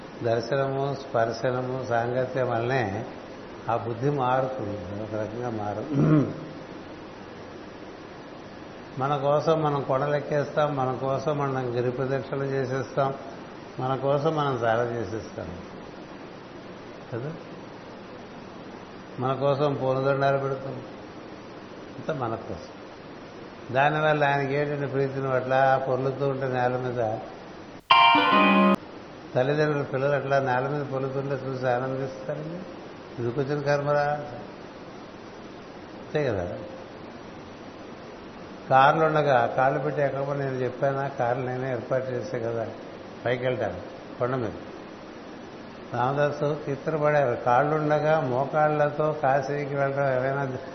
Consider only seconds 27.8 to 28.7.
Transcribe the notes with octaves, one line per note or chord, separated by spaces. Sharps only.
F5 G5 A#5 C6
D4 B4
G3 G#3 C#4 F4 D#5